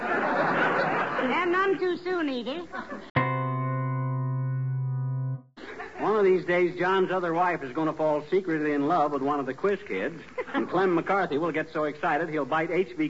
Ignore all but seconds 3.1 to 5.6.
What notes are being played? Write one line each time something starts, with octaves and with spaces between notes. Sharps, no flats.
C3 B3 F#4 C5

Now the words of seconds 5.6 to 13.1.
One of these days, John's other wife is going to fall secretly in love with one of the quiz kids, and Clem McCarthy will get so excited he'll bite H.V.